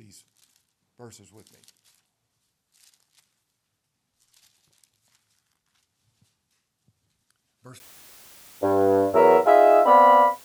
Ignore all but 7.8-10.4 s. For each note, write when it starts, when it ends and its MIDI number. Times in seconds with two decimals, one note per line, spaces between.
8.63 9.07 43
9.14 9.38 40
9.14 9.38 54
9.14 9.38 59
9.14 9.38 70
9.14 9.38 76
9.46 9.81 63
9.46 9.81 65
9.46 9.81 68
9.46 9.81 76
9.86 10.26 59
9.86 10.26 60
9.86 10.26 74
9.86 10.26 77
9.86 10.26 83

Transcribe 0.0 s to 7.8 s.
these verses with me. Verse